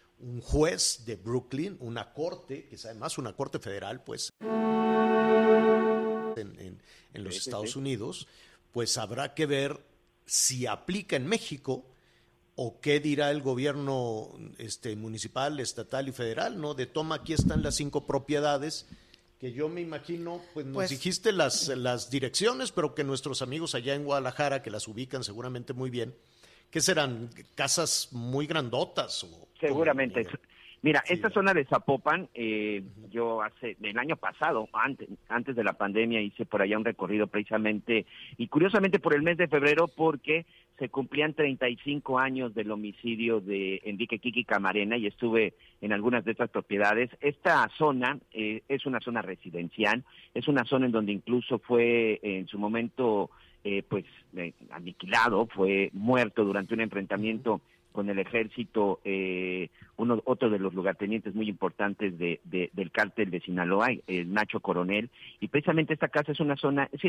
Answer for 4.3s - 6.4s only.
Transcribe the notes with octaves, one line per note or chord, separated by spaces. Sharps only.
A3 F#4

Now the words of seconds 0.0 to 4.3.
un juez de Brooklyn, una corte, que es además una corte federal, pues